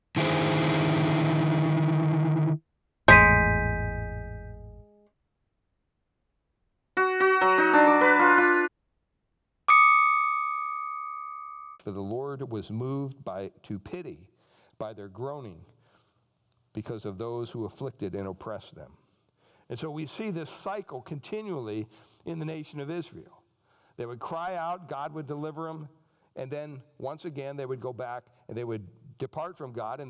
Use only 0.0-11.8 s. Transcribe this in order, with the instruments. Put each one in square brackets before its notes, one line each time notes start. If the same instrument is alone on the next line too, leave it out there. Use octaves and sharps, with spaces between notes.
[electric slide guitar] D3 D#3 E4 G#4 C5
[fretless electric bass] G#1 E2 A2 [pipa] G#3 [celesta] G6 B6 D#7
[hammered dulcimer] F#4
F#4
F#3
D#4
D4
D6
B4
F4
F4
[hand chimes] D6 D#6 C#7